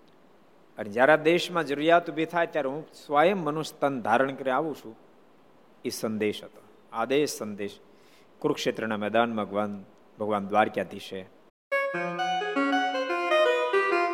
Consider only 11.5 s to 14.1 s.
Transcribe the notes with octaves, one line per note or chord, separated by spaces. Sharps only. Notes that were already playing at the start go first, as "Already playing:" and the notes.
C#5
F3
F#5
G#4
C#4
F#5
C5
F4
D#5
B4
G4
F4